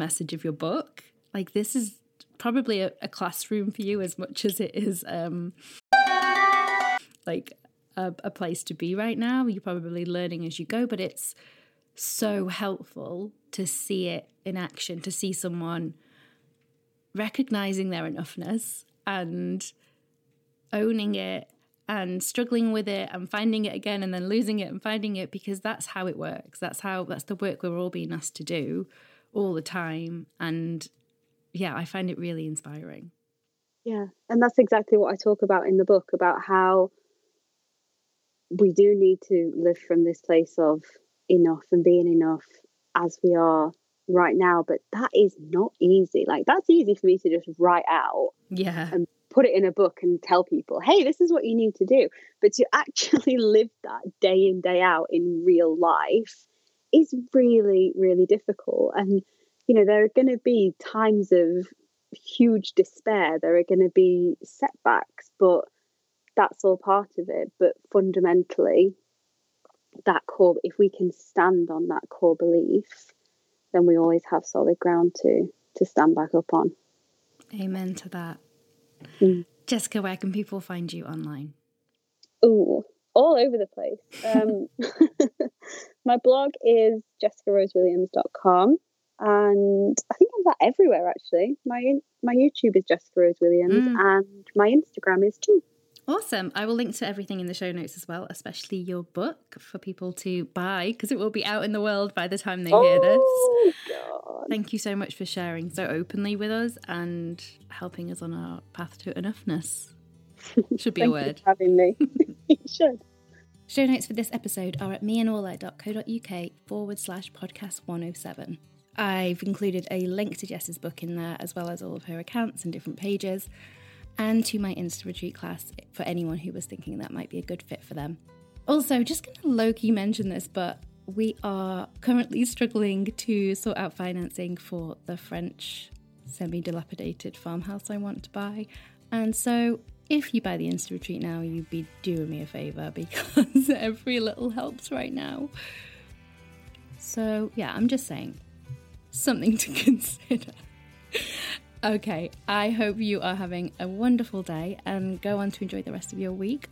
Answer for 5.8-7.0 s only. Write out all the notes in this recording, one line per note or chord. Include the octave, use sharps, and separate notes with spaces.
G5
F#4
F#4
G4
F#4
B5
F#5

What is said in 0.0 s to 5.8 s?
message of your book. Like this is probably a, a classroom for you as much as it is um